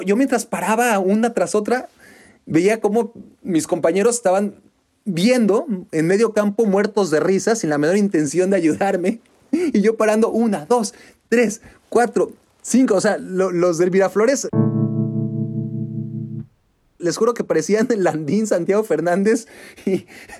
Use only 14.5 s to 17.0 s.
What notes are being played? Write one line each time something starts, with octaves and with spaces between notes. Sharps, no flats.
A#2 D3 G#3 A3 E4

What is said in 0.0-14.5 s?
yo mientras paraba una tras otra, veía cómo mis compañeros estaban viendo en medio campo muertos de risa sin la menor intención de ayudarme. Y yo parando una, dos, tres, cuatro, cinco. O sea, los del Miraflores,